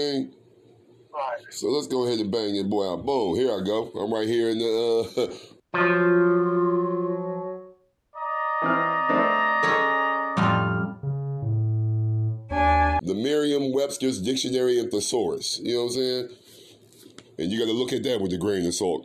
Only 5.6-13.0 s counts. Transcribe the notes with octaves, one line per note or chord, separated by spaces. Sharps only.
F3 F#3 F4
D5 D#5 A#5
E3 C4 F6
A3 C4 D4
G#3 C#4 G#4 A4 C#5
F2 A2 G3 F4 F6
C#3
A2
D#2 D4 G#5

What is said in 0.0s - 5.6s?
mean? So let's go ahead and bang it, boy out. Boom, here I go. I'm right here in the uh,